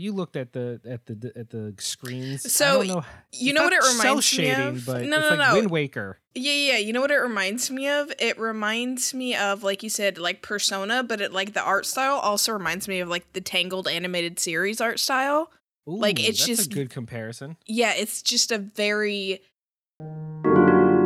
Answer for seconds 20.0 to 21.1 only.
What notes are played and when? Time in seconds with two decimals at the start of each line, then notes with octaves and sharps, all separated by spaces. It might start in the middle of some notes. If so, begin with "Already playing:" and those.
Already playing: D#3
20.44 F#2 D3 G3 A#3 D#4 F#4
20.56 F4
20.68 F#4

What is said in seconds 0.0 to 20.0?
You looked at the at the at the screens. I So, don't know. You know what it reminds me cel-shading, of? But no, it's no, like no. Wind Waker. Yeah, yeah. You know what it reminds me of? It reminds me of, like you said, like Persona, but it like the art style also reminds me of like the Tangled animated series art style. Like, it's that's just- a good comparison. Yeah, it's just a very